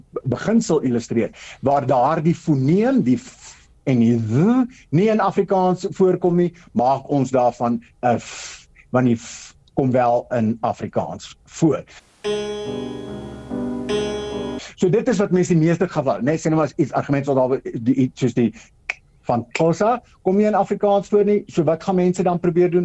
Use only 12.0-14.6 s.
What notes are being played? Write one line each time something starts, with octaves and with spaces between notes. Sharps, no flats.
C#2 G#3
B2 G3 B3 D4
C#2
B2 G3 B3 D4
C#2 G#3
B2 G3 B3 D4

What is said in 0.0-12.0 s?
beginsel illustreer waar daardie foneem, die en die w nie in Afrikaans voorkom nie, maak ons daarvan 'n f want die f kom wel in Afrikaans voor.